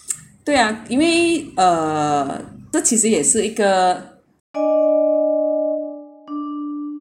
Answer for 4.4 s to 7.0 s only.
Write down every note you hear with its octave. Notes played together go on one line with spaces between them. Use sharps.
D4 D5 D#5 G#5
D4